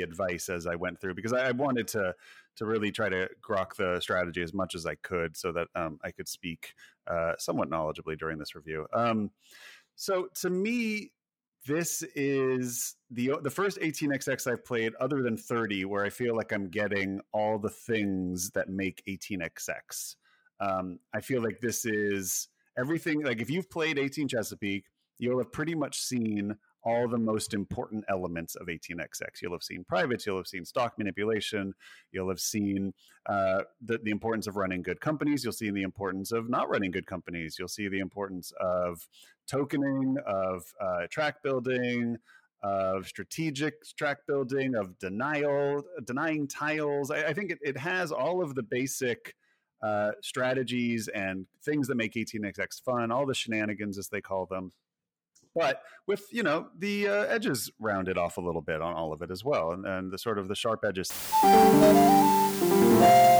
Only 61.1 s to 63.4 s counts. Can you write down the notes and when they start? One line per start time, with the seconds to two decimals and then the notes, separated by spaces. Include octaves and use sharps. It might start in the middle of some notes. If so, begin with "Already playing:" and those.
61.32 A5
61.43 G3 G4 G5
61.53 A3 A4
61.63 G3 G4
61.73 D3 D4
61.80 G3 G4 D#5
61.94 F5
62.09 G5
62.22 A5
62.61 F3 F4
62.71 G3 G4
62.81 A#2 A#3
62.91 A2 A3
63.00 C3 C4 F5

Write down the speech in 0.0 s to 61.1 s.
advice as I went through because I, I, wanted to to really try to grok the strategy as much as I could so that um, I could speak uh, somewhat knowledgeably during this review. Um, so to me, this is the the first 18xx I've played other than 30 where I feel like I'm getting all the things that make 18xx. Um, I feel like this is everything. Like if you've played 18 Chesapeake, you'll have pretty much seen all the most important elements of 18xx. You'll have seen privates, you'll have seen stock manipulation, you'll have seen uh, the, the importance of running good companies, you'll see the importance of not running good companies, you'll see the importance of tokening, of uh, track building, of strategic track building, of denial, denying tiles. I, I think it, it, has all of the basic uh, strategies and things that make 18xx fun, all the shenanigans as they call them but with you know the uh, edges rounded off a little bit on all of it as well, and, and the sort of the sharp edges